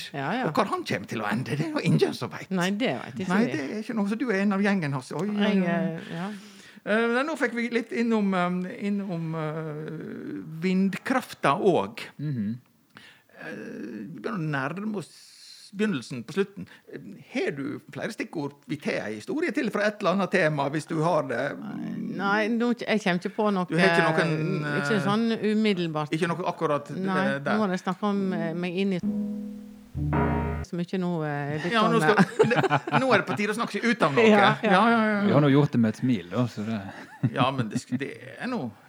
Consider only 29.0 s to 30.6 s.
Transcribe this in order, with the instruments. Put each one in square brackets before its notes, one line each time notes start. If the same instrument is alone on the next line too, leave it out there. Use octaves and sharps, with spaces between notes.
[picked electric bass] G#3 A3 B3
D#1 D3
[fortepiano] A#1 C#3 A#4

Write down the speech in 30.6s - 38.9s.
så mye nå. eh, Ja, nå, skal, eh, nå er det på tide å snakke seg ut av noe. Ja, Ja, ja. ja, ja. Vi har nå gjort det med et smil, da. Så det... ja men det, det er noe